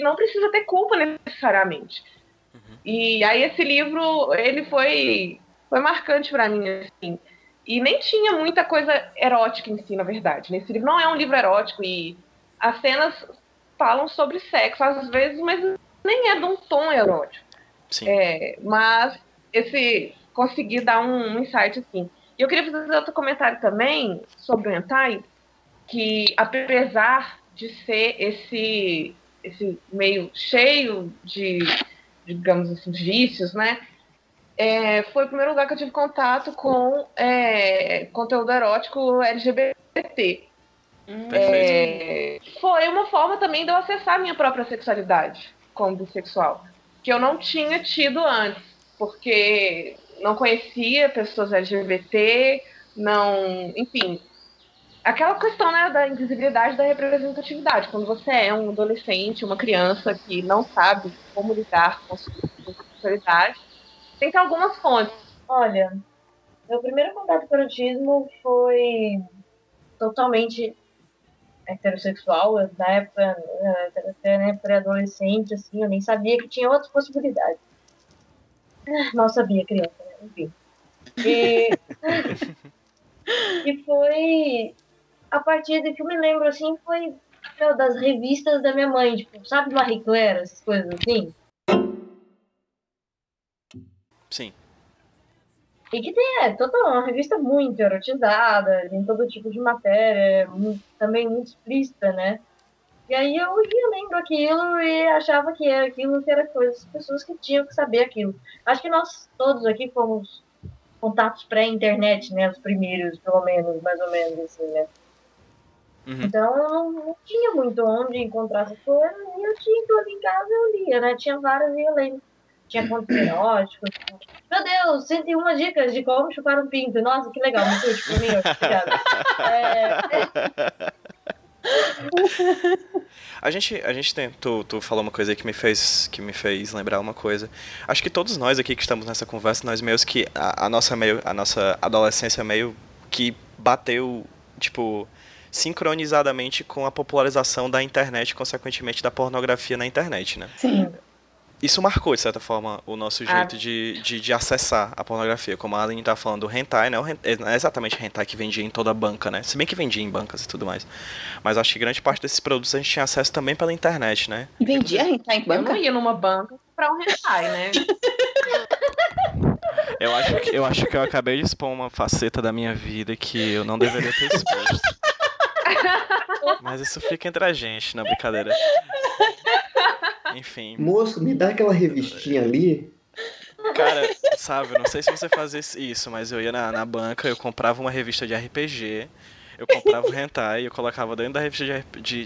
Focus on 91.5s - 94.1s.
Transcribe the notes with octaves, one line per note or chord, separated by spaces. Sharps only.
F#3 G3 A3 C4 D4 F4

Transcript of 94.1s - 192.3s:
Sim. E que tem, é, toda uma revista muito erotizada, tem todo tipo de matéria, mu- também muito explícita, né? E aí eu ia lendo aquilo e achava que era aquilo que era coisa das pessoas que tinham que saber aquilo. Acho que nós todos aqui fomos contatos pré-internet, né? Os primeiros, pelo menos, mais ou menos, assim, né? Uhum. Então eu não, não tinha muito onde encontrar essas coisas e eu tinha tudo em casa eu lia, né? Tinha várias e eu lendo. Tinha contos eróticos. Meu Deus, 101 dicas de como chupar um pinto. Nossa, que legal, muito útil pra mim. Obrigada. É, A gente, a gente tem, tu, tu falou uma coisa aí que me fez, que me fez lembrar uma coisa. Acho que todos nós aqui que estamos nessa conversa, nós meio que a, a nossa meio, a nossa adolescência meio que bateu, tipo, sincronizadamente com a popularização da internet, consequentemente da pornografia na internet, né? Sim. Isso marcou, de certa forma, o nosso Ah. jeito de, de, de acessar a pornografia. Como a Aline tá falando do hentai, né? O hen- Não é exatamente hentai que vendia em toda a banca, né? Se bem que vendia em bancas e tudo mais. Mas acho que grande parte desses produtos a gente tinha acesso também pela internet, né? E vendia hentai em Eu não banca? ia numa banca pra um hentai, né? Eu acho, que, eu acho que eu acabei de expor uma faceta da minha vida que eu não deveria ter exposto. Mas isso fica entre a gente, na brincadeira. Enfim. Moço, me dá aquela revistinha ali. Cara, sabe, eu não sei se você fazia isso, mas eu ia na, na banca, eu comprava uma revista de RPG, eu comprava o hentai e eu colocava dentro da revista de, de,